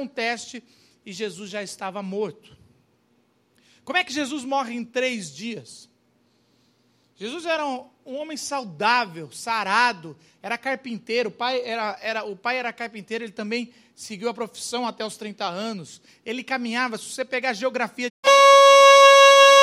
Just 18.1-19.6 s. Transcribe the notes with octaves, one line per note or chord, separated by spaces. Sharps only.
C#5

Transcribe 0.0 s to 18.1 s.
um teste e Jesus já estava morto. Como é que Jesus morre em três dias? Jesus era um, um, homem saudável, sarado, era carpinteiro, o pai era, era, o pai era carpinteiro, ele também seguiu a profissão até os 30 anos. Ele caminhava, se você pegar a geografia